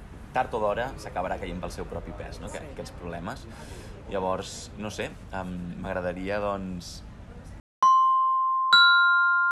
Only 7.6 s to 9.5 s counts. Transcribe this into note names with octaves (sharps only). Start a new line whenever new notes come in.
C6
F6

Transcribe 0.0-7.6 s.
tard o d'hora s'acabarà caient pel seu propi pes, no? Sí. aquests problemes. Llavors, no sé, m'agradaria doncs